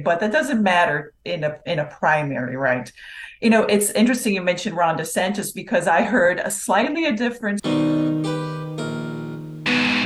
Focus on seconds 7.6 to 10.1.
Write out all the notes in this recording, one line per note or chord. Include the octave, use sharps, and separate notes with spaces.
B2 D#3 G3 C4 D#4
G4 B4
A#1 A#4
G#2 B2 B3